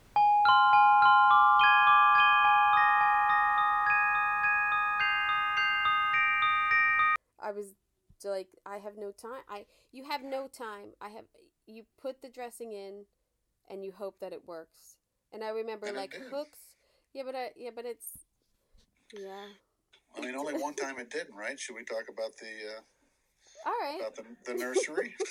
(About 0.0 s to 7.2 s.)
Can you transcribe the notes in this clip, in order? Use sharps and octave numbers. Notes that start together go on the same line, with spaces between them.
G#5
C6 F6
G#5
C6 F6
D6
G#6 D#7 G7
D6
G#6 D#7 G7
G#5
D#6 A#6
G#5
D#6 A#6
D#6
G#6 D#7
D#6
G#6 D#7
D#6
G6 C7 F7
D#6
G6 C7 F7
D#6
A#6 D7
D#6
A#6 D7
D#6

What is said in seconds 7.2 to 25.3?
I was like, I have no time. I you have no time. I have you put the dressing in, and you hope that it works. And I remember And like hooks. Yeah, but I, yeah, but it's yeah. I mean, only one time it didn't, right? Should we talk about the uh, All right. about the, the nursery?